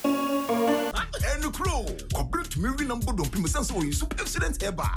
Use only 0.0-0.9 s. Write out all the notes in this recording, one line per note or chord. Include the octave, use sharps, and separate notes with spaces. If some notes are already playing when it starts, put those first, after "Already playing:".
C#4
A#3
D4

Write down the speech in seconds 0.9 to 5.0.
ɛno kuro kɔberɛ tumi hwe nam bɔ dɔmpɛ mu sɛn sɛ ɔyɛ so accident ɛba